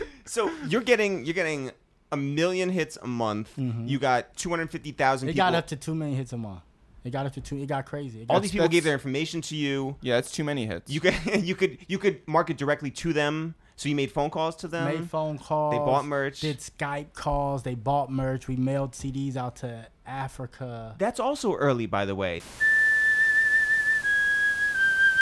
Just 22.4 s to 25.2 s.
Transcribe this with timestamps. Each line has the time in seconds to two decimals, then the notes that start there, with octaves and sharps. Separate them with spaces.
22.60 A6
24.03 G#6
24.74 G6